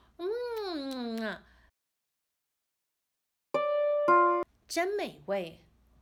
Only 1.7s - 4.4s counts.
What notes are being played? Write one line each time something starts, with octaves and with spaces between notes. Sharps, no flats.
D5
F4